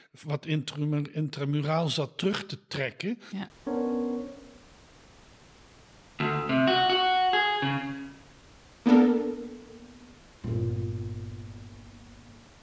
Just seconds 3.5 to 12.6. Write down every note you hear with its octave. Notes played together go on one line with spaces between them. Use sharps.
B3 C#4 D4 A#4 C5 C#5
D2
C3
F#4
F#4
G#4
C#3
A#3 B3 D4 A4 A#4
G1 A#2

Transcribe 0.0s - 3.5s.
wat intramu- intramuraal zat terug te trekken. Ja.